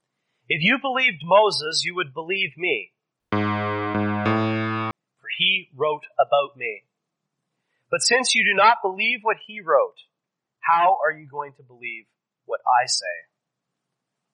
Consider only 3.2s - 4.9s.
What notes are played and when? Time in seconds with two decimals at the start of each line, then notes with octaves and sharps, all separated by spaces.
3.32 G#2
3.94 G#2
4.26 A2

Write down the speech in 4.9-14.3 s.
for he wrote about me. But since you do not believe what he wrote, how are you going to believe what I say?